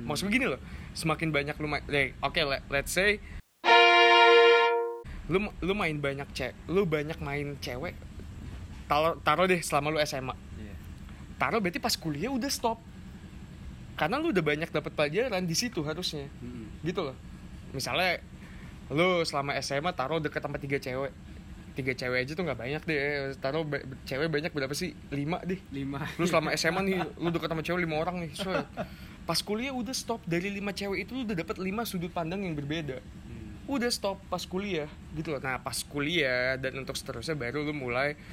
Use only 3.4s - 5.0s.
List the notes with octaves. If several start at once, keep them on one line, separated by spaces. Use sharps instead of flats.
F4 A#4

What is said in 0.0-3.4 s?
maksud gue gini loh semakin banyak lu main eh, oke let, let's say